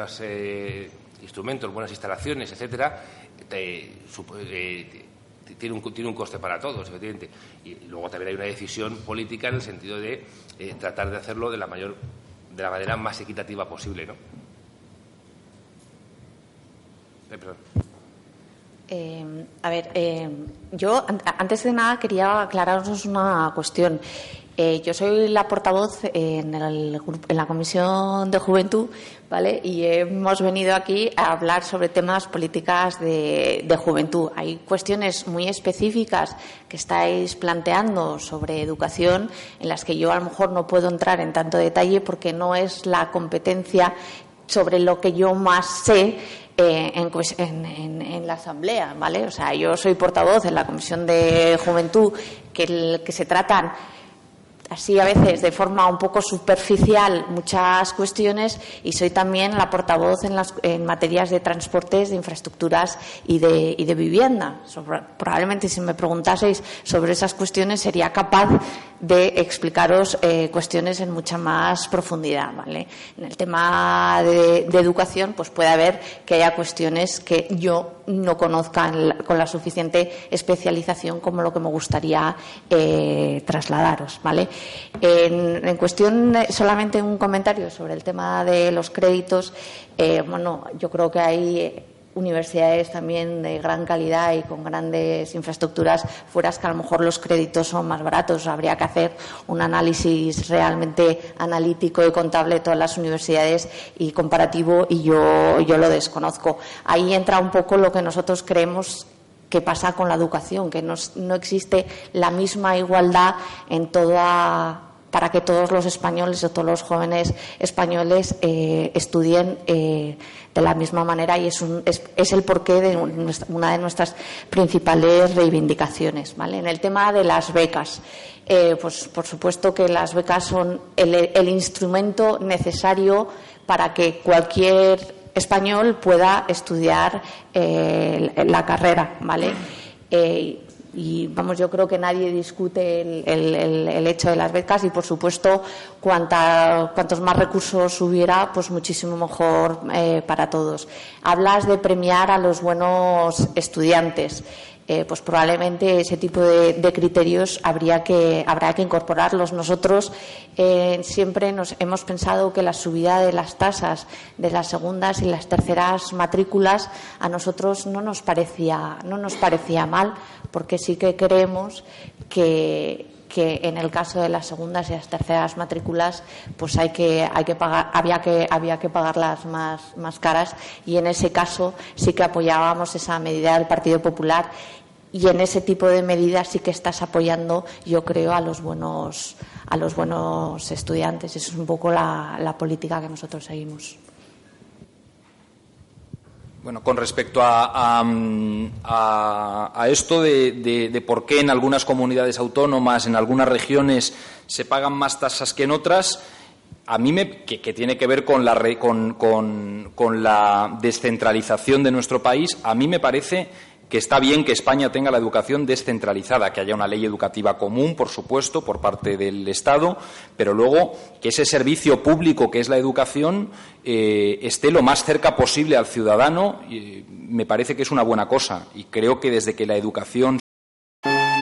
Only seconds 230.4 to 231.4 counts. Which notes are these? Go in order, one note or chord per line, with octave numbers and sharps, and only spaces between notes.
C#3 A5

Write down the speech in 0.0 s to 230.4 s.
eh, instrumentos, buenas instalaciones, etcétera, eh, tiene, un, tiene un coste para todos, efectivamente. Y luego también hay una decisión política en el sentido de tratar de hacerlo de la mayor, de la manera más equitativa posible, ¿no? a ver, yo antes de nada quería aclararos una cuestión. Eh, yo soy la portavoz en, la Comisión de Juventud, ¿vale? Y hemos venido aquí a hablar sobre temas políticas de, juventud. Hay cuestiones muy específicas que estáis planteando sobre educación en las que yo a lo mejor no puedo entrar en tanto detalle porque no es la competencia sobre lo que yo más sé eh, en, en, la Asamblea, ¿vale? O sea, yo soy portavoz en la Comisión de Juventud que, que se tratan así a veces de forma un poco superficial muchas cuestiones y soy también la portavoz en, las, en materias de transportes, de infraestructuras y de, y de vivienda. probablemente si me preguntaseis sobre esas cuestiones sería capaz de explicaros eh, cuestiones en mucha más profundidad. ¿vale? En el tema de, educación, pues puede haber que haya cuestiones que yo no conozca con la suficiente especialización como lo que me gustaría eh, trasladaros. ¿vale? En, en, cuestión, solamente un comentario sobre el tema de los créditos. Eh, bueno, yo creo que hay universidades también de gran calidad y con grandes infraestructuras fuera que a lo mejor los créditos son más baratos. Habría que hacer un análisis realmente analítico y contable de todas las universidades y comparativo y yo, yo lo desconozco. Ahí entra un poco lo que nosotros creemos que pasa con la educación, que no, no existe la misma igualdad en toda para que todos los españoles o todos los jóvenes españoles eh, estudien eh, de la misma manera y es, es, el porqué de una de nuestras principales reivindicaciones. ¿vale? En el tema de las becas, eh, pues por supuesto que las becas son el, instrumento necesario para que cualquier español pueda estudiar la carrera, ¿vale? Y vamos, yo creo que nadie discute el, hecho de las becas y, por supuesto, cuantos más recursos hubiera, pues muchísimo mejor eh, para todos. Hablas de premiar a los buenos estudiantes. Eh, pues probablemente ese tipo de, criterios habría que, habrá que incorporarlos. Nosotros eh, siempre nos hemos pensado que la subida de las tasas de las segundas y las terceras matrículas a nosotros no nos parecía, no nos parecía mal, porque sí que creemos que, en el caso de las segundas y las terceras matrículas pues hay que hay que pagar había que había que pagarlas más más caras. Y en ese caso sí que apoyábamos esa medida del Partido Popular. Y en ese tipo de medidas sí que estás apoyando yo creo a los buenos a los buenos estudiantes. Esa es un poco la política que nosotros seguimos bueno, con respecto a, esto de, por qué en algunas comunidades autónomas, en algunas regiones, se pagan más tasas que en otras, a mí me, que, tiene que ver con la, con la descentralización de nuestro país, a mí me parece que está bien que España tenga la educación descentralizada, que haya una ley educativa común, por supuesto, por parte del Estado, pero luego que ese servicio público que es la educación eh, esté lo más cerca posible al ciudadano, me parece que es una buena cosa. Y creo que desde que la educación